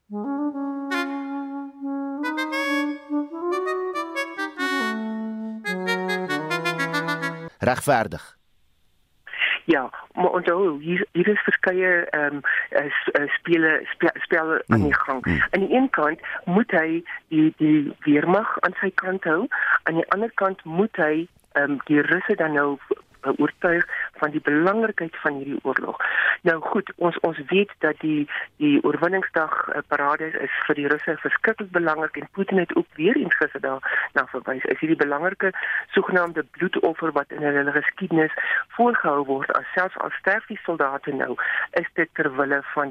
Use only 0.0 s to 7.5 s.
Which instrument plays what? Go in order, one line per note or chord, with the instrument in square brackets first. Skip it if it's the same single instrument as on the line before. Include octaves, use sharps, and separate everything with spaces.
[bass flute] G#3
C#4
D4
C#4
[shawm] F#4
F4
[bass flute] C#4
D4
[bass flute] D#4 [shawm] B4
[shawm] C5
C#5
[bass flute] D4
D4
E4
F4
[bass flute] F#4 [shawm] D5
[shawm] D#5
[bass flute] E4 [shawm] D5
[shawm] C#5
[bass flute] D#4 [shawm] G4
[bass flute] C#4 [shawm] F#4
[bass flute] C#4
A3
[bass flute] F#3 [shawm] G#4
[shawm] A#4
G#4
[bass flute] D3 [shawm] F#4
[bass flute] D#3
[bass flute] E3 [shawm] F4
[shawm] F4
C#4
D4
D4
C#4